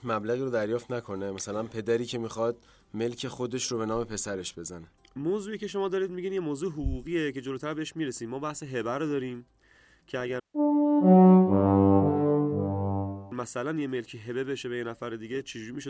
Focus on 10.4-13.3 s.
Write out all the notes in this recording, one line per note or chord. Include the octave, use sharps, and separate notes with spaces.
D4
F#3
G2
D3
G2